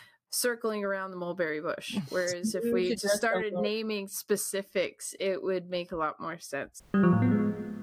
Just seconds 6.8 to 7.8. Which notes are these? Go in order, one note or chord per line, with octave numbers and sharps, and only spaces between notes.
G3
F3
A2
B3
G#3